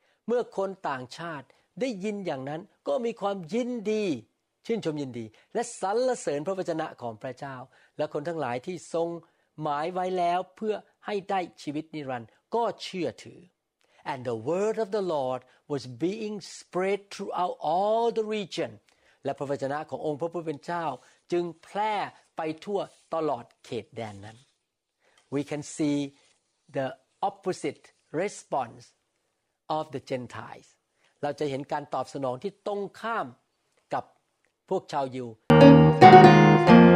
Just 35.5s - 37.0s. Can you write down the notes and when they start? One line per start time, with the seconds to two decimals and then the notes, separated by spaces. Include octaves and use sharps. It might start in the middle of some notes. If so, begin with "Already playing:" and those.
Already playing: D#2 D#3 A#3
35.61 C#4
36.01 D#2 D#3 G#3 F#4
36.12 F#4
36.24 F4
36.67 F2 F3 A#3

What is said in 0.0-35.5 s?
เมื่อคนต่างชาติได้ยินอย่างนั้นก็มีความยินดีชื่นชมยินดี และสรรเสริญพระวจนะของพระเจ้าและคนทั้งหลายที่ทรงหมายไว้แล้วเพื่อให้ได้ชีวิตนิรันดร์ก็เชื่อถือ and the word of the Lord was being spread throughout all the region และพระวจนะขององค์พระผู้เป็นเจ้าจึงแพร่ไปทั่วตลอดเขตแดนนั้น we can see the opposite response of the Gentiles เราจะเห็นการตอบสนองที่ตรงข้ามพวกชาวยิว